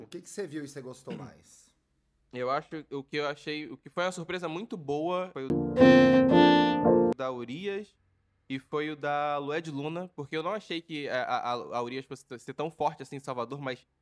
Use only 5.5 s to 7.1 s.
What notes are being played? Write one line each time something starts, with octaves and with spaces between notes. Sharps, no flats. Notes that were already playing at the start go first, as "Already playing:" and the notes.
Already playing: E2 D3 F3 A#3 F4
E2 D3 F3 A#3 C4 F4
F3 A#3 D4 F4 A4 C5
F3 A#3 F4 A4 C5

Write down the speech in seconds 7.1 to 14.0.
da Urias e foi o da Lued Luna, porque eu não achei que a, a, a Urias fosse ser tão forte assim em Salvador, mas